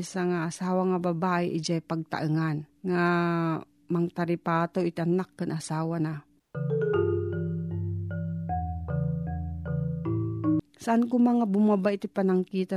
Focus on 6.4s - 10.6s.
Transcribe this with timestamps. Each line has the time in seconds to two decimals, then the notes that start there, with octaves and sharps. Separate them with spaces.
6.55 C#3 E3
6.70 A4
6.82 G#4
6.93 G2 F4 G4
7.32 E3
7.71 G2
8.11 E3
8.49 E2
8.88 C#3 E3
9.27 E2
9.66 C#3 E3
10.05 A2 E4
10.44 E3 D#4